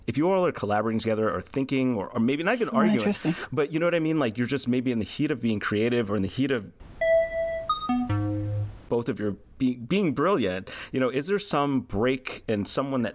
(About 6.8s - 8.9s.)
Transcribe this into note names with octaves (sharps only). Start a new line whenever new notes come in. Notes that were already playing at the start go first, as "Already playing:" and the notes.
E5
D#6
B3
G#2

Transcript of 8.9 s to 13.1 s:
both of your be, being brilliant, you know, is there some break and someone that